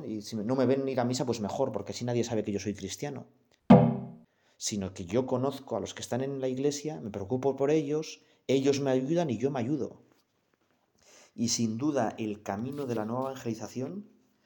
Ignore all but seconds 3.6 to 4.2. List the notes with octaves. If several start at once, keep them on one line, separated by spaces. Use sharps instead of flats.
C3 E3 G3 A#3